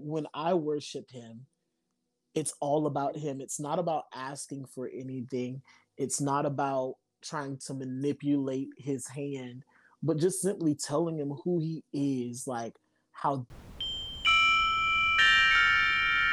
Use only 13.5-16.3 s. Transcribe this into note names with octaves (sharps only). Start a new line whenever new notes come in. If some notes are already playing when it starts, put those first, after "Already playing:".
G7
E6 D7 F#7
G6 A6 A#6 D7 F7 G7
F6 C#7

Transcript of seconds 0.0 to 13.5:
when I worship him, it's all about him. It's not about asking for anything. It's not about trying to manipulate his hand, but just simply telling him who he is, like how